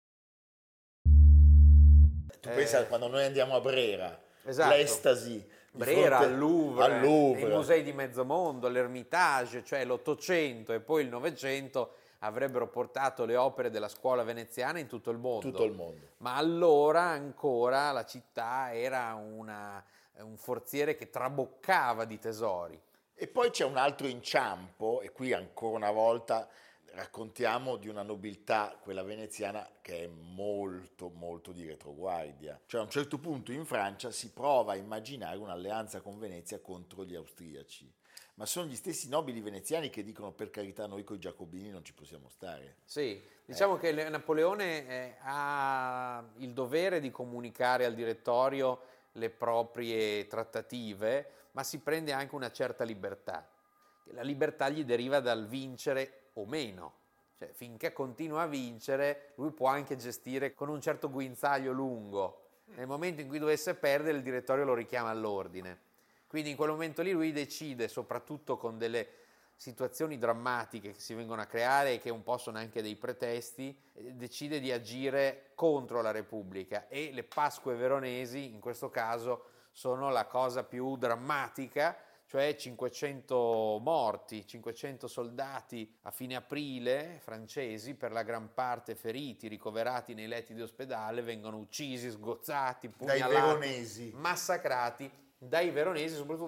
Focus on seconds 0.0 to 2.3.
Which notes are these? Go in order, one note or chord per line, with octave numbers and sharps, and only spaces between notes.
D2